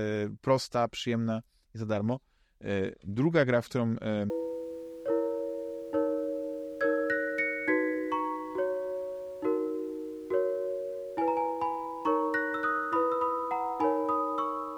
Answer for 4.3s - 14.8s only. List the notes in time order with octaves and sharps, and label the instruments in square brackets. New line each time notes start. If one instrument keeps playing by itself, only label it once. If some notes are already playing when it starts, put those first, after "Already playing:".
Already playing: [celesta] E4 B4
E4 A#4 C#5
D#4 A#4 C#5
D#4 A#4 C#5 E6 G#6
F#6 A#6
A#6 C#7
D#4 F#4 B4 G#6 B6
A#5 C#6
F#4 C#5
D#4 F#4 A#4
F#4 A#4 C#5
E4 B4 G#5
A#5
G#5
G#5 B5
D#4 A#4 C#5 A#5 C#6
F#6 A#6
E6
D#6 F#6
E4 B4 B5 D#6
E6
B5 D#6
F#5 A#5
D#4 A#4 C#5 G#5 B5
B5 D#6
C#6 E6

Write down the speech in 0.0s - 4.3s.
y, prosta, przyjemna i za darmo. Y, druga gra, w którą,